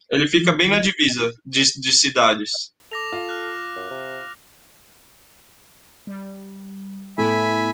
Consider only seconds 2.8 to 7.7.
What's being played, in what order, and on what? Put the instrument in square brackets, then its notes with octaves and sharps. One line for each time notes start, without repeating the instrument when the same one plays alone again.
[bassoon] A4 [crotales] D6 A#6 F7
[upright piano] F4
[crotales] F6 F#6
[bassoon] F#2
C3
[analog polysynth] G3
[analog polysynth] A2 B3 E4 [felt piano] A3 [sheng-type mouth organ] E5 G#5 B5